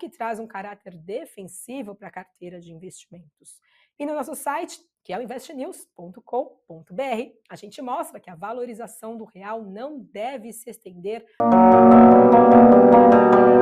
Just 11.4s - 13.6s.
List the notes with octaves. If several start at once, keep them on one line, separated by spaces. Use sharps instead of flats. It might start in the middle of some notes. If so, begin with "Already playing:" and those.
Already playing: A#2 A#3 D4
F#3
A#2
B2 E5
G3
A#3
B2
G3
A#3
B2
G3